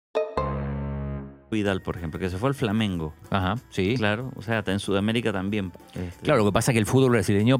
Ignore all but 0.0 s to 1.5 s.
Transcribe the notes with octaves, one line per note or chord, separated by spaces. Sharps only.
A4 D#5
C#2 C5